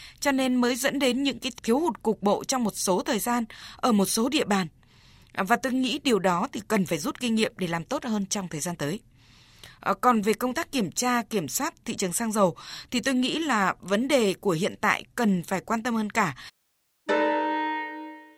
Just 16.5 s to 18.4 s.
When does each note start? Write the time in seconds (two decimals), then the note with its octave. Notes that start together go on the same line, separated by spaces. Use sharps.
17.09 D#4 A4 B4 D5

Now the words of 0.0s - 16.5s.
cho nên mới dẫn đến những cái thiếu hụt cục bộ trong một số thời gian ở một số địa bàn. Và tôi nghĩ điều đó thì cần phải rút kinh nghiệm để làm tốt hơn trong thời gian tới. Ờ, còn về công tác kiểm tra, kiểm soát thị trường xăng dầu thì tôi nghĩ là vấn đề của hiện tại cần phải quan tâm hơn cả